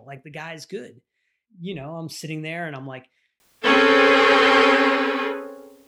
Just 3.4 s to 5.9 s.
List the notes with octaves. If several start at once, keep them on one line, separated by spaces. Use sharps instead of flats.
C4 C#4 G#4 A4 B4